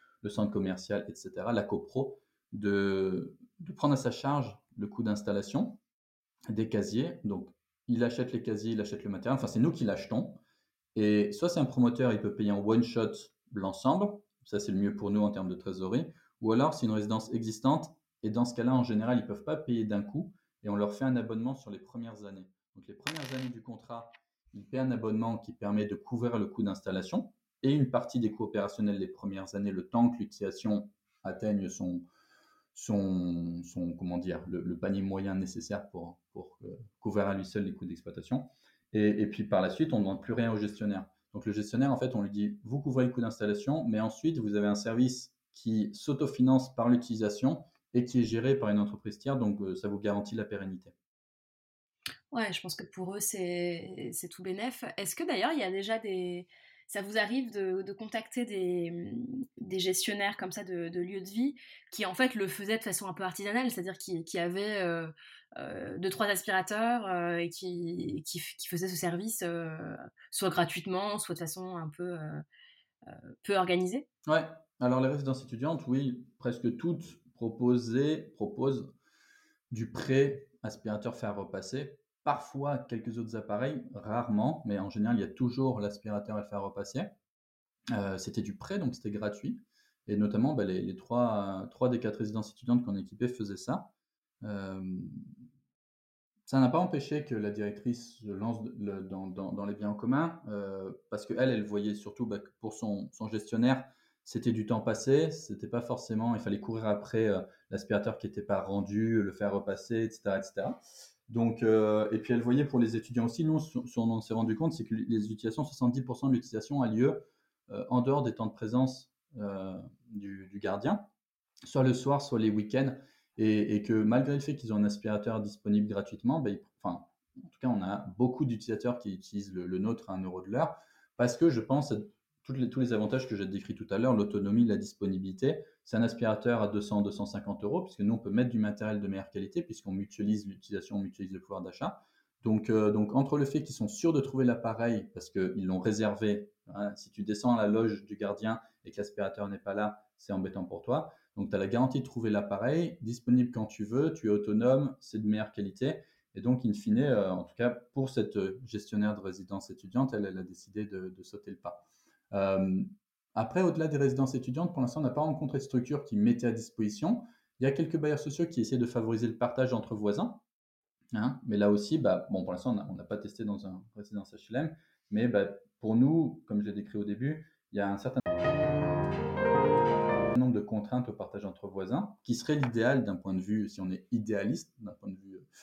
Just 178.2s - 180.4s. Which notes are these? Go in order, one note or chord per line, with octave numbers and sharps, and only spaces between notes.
F2 D#5
D3 D#5
D3
F2
G3
A#3
G3 C5
A#4
D3 G#4
A#4
A#2
G#3
C2 D5